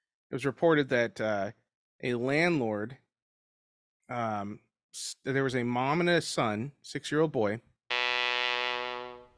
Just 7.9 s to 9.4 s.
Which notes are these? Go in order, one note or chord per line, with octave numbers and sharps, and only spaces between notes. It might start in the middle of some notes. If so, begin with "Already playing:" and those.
Already playing: B2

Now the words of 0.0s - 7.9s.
it was reported that uh, a landlord, um, there was a mom and a son, six-year-old boy,